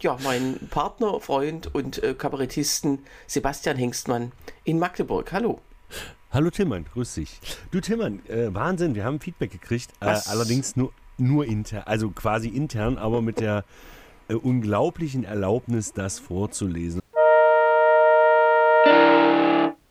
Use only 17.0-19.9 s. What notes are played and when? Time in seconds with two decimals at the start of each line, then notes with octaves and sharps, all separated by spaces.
17.16 A#4 D#5
18.86 E3 D4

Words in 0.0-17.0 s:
ja, meinen Partner, Freund und äh, Kabarettisten Sebastian Hengstmann in Magdeburg. Hallo. Hallo Tillmann, grüß dich. Du Tillmann, äh, Wahnsinn, wir haben Feedback gekriegt, äh, allerdings nur, nur intern, also quasi intern, aber mit der äh, unglaublichen Erlaubnis, das vorzulesen.